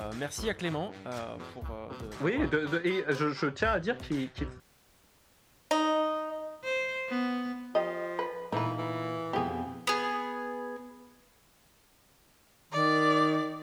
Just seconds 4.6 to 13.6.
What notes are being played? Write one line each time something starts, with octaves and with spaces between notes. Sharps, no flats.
D#4
C5
B3
F3 G4 D#5
B4
A#2 E3 D#4 B4
E3
F2 B2 C4 G4 G#4
B3 G#4
D#3 D5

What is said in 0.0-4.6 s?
merci à Clément pour. De... Oui, de, de, et je, je, tiens à dire qu'il qu